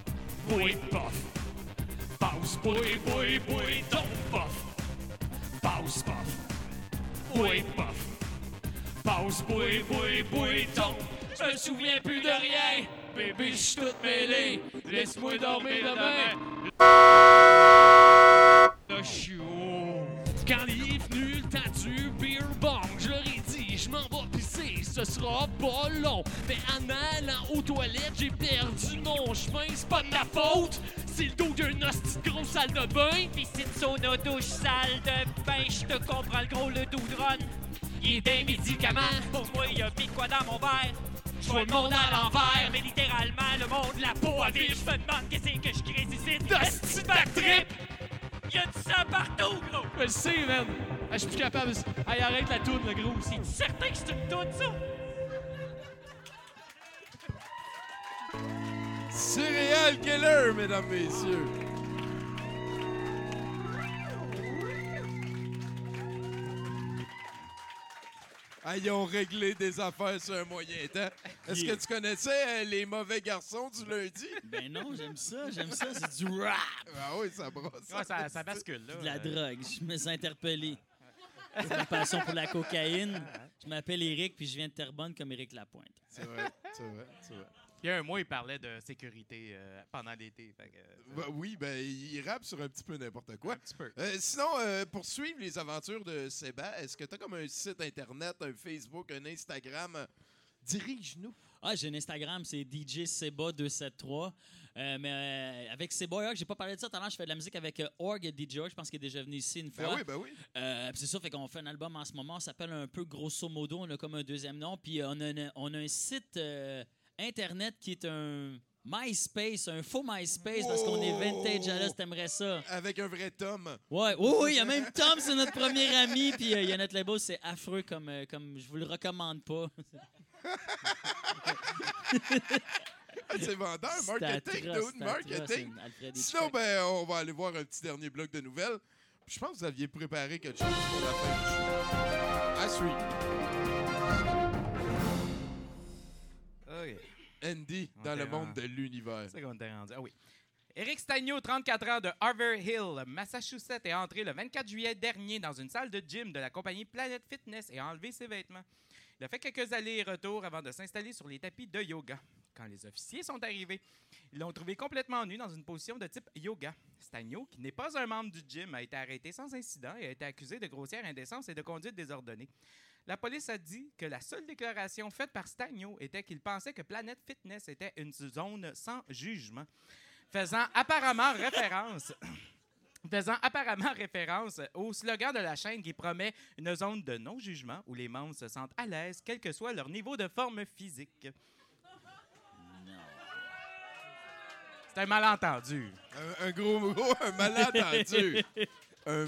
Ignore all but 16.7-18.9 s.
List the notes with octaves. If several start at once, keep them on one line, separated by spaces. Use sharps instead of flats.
F#4 B4 E5 C#6